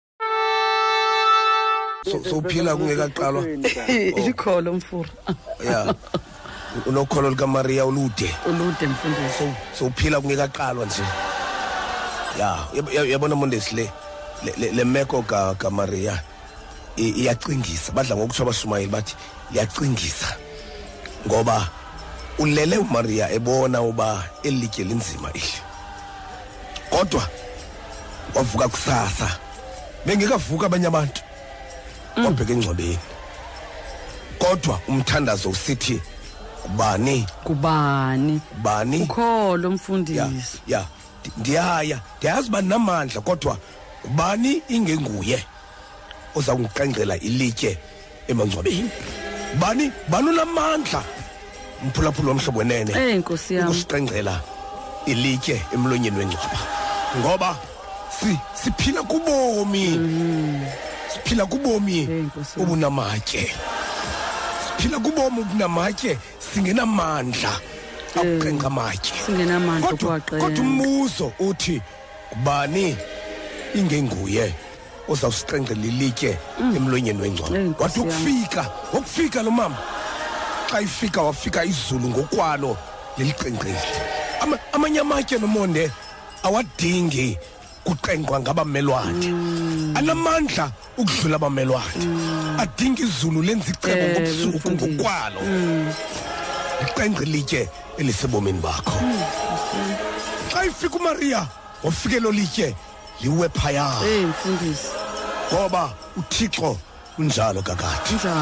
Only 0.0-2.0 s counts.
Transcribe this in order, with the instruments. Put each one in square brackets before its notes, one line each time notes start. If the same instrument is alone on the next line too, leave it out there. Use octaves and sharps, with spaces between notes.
[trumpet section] G4 A4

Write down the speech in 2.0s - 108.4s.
sowuphila kungekaqalwa? ikholo mfura ya. Unokholo lukamariya ulude. Ulude mfundisi. So sowuphila kungekaqalwa nje. Ya yab- yab- yabona mondesi le le- meko ka- kamariya i- iyacingisa. Badla ngokutsho abashumayeli bathi iyacingisa. Ngoba ulele umariya ebona uba eli litye linzima eli. Kodwa wavuka kusasa. Bengekavuka abanye abantu. Wabheka engcwabeni. Kodwa umthandazo usithi kubani kubani? Bani? Ukholo ya mfundisi ya. Ndi- ndiyaya. Ndiyazi uba ndinamandla kodwa bani ingenguye oza kungiqengcela ilitye emangcwabeni? Bani bani unamandla mphulaphula womhlobo wenene Eh, Nkosi yam. ukusiqengcela ilitye emlonyeni wengcwaba? Ngoba si siphila kubomi. Siphila kubomi obunamatye siphila kubomi obunamatye singenamandla. Akuqengqa amatye. kodwa umbuzo uthi kubani ingenguye ozawusiqengqela ilitye emlonyeni Eh, wengcwaba wathi ukufika wakufika lo mama. Xa ifika wafika izulu ngokwalo leliqengqeli Ama- amanye amatye nomonde awadingi kuqengqwa ngabamelwane. Anamandla ukudlula abamelwane. Adinga izulu lenza icebo Eh, ngobusuku ngokwalo. Iqengqe litye elisebomini bakho. Xa ifika umaria wafike lo litye liwe phaya. Eh ngoba uthixo unjalo kakade